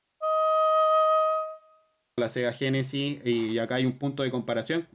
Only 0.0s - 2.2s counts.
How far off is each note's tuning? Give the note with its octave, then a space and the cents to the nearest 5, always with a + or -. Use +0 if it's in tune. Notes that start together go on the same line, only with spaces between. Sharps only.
D#5 +15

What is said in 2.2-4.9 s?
la Sega Genesis, y acá hay un punto de comparación.